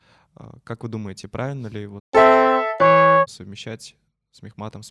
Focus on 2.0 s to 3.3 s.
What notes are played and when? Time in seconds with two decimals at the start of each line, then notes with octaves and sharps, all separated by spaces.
2.15 C4 A4 E5
2.80 E3 C#5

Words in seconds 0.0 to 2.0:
А, Как вы думаете, правильно ли его